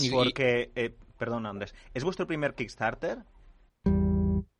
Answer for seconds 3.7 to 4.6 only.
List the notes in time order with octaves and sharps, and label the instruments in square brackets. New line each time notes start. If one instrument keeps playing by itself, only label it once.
[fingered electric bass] G#1 E2 G3